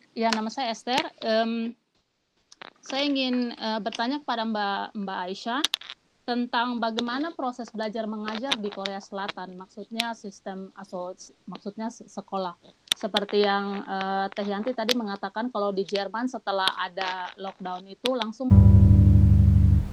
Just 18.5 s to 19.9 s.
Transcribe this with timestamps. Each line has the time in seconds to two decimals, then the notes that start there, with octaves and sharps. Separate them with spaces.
18.51 D1 G2